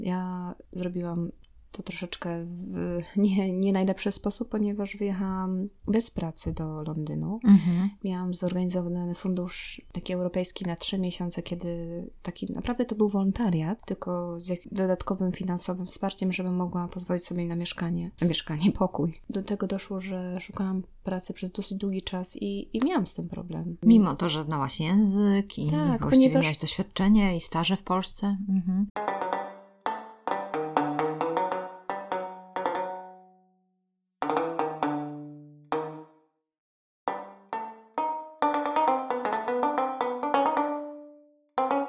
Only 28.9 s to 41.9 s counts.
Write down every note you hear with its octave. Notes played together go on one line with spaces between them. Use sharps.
G#3
G3
F#3
G3
A3
F#3
G3
D#3
D3
D#3
E3
F#3
F#3
G3
F#3
F#3
F3
F#3
D3
D#3
E3
D#3
D3
D#3
G3
A3
D#4
D4
D4
D4
D#4
C4
B3
G#3
A3
B3
D4
C4
B3
D4
C#4
D#4
D4
C4
C#4